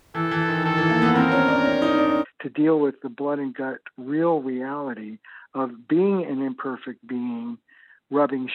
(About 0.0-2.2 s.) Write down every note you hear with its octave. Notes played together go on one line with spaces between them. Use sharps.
E3 A4
E3
D#3
D#3 A4
E3
A#3
B3
C4 A#4
C#4
D4
C#4
D#4
D4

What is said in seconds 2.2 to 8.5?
to deal with the blood and gut real reality of being an imperfect being, rubbing